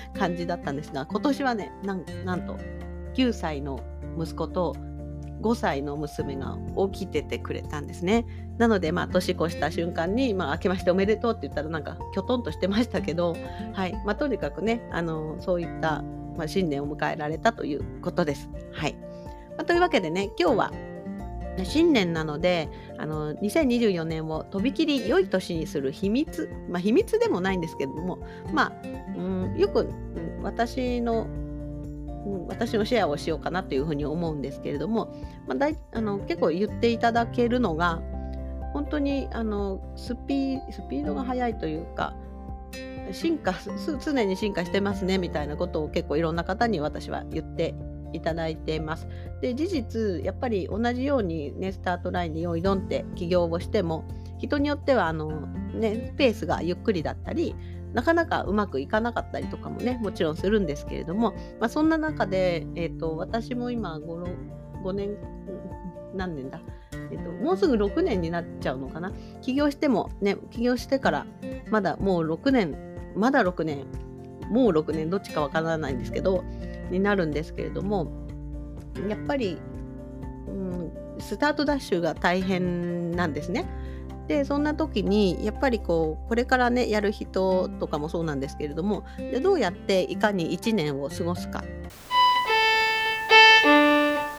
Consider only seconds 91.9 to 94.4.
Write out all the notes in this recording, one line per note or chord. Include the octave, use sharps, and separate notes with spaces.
B5
A4
A4
D4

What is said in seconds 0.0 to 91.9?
感じだったんですが今年はねなんと 9歳の 息子と 5歳の娘が 起きててくれたんですね。なので、まあ、年越した瞬間に、まあ、明けましておめでとうって言ったら、なんか、きょとんとしてましたけど、はい。まあ、とにかくね、あの、そういった、まあ、新年を迎えられたということです。はい。まあ、というわけでね、今日は、新年なので あの2024年をとびきり良い年にする秘密まあ秘密でもないんですけれども まあ、うん、よく、私の私のシェアをしようかなというふうに思うんですけれども、まあ、だいあの結構言っていただけるのが本当にあのスピスピードが速いというか進化常に進化してますねみたいなことを結構いろんな方に私は言っていただいています。で事実やっぱり同じようにねスタートラインに用意ドンって起業をしても人によってはあの、ね、ペースがゆっくりだったり なかなかうまくいかなかったりとかもねもちろんするんですけれども、まあ、そんな中で、えーと、私も今 5, 5年 何年だ、えーと、もうすぐ6年になっちゃうのかな？起業してもね起業してから まだもう6年 まだ6年 もう6年どっちかわからないんですけど になるんですけれどもやっぱり、うん、スタートダッシュが大変なんですね。でそんな時にやっぱりこうこれからねやる人とかもそうなんですけれどもでどうやっていかに1年を過ごすか、